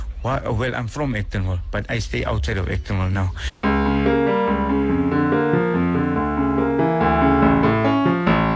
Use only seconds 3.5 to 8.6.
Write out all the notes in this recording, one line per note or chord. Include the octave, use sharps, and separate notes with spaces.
C#2
C#3
A#3
G3
C#2
C#3
F2
D3
A#3
F3
F2
D3
D2
C#3
A#3
E3
D2
C#3
A1
A2
C#4
F3
A1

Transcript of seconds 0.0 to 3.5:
Well, I'm from Actonville, but I stay outside of Actonville now.